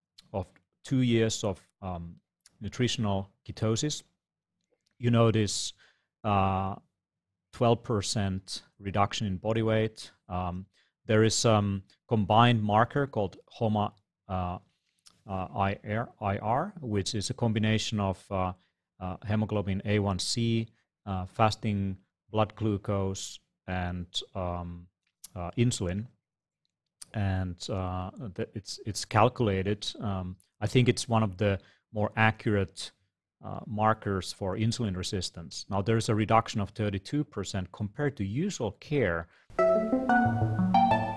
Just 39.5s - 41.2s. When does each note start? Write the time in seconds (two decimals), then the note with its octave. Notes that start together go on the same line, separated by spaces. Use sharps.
39.59 F#3 E5
39.75 A3
39.92 C4
40.09 A#3 F#5
40.25 A2
40.41 A2
40.58 F#3
40.74 A#3 G5
40.91 A2 A5